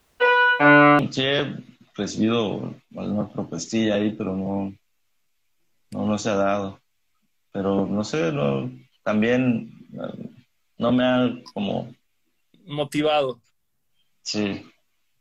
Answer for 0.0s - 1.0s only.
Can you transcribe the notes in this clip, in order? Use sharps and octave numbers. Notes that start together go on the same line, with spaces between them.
B4
D3